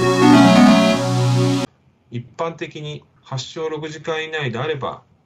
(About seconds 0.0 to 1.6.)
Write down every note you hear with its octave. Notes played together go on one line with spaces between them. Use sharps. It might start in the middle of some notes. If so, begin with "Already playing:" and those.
Already playing: B2 F#3 C#4 F#4
B3 D4
A3 C#4
F#3 A3
G#3 B3
F#3 A3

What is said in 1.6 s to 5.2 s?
一般的に発症6時間以内であれば